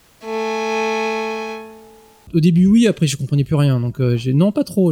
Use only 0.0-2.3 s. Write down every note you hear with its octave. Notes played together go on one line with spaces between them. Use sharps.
A3 G#5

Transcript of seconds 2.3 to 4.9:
au début, oui, après, je comprenais plus rien. Donc, euh, j'ai non, pas trop.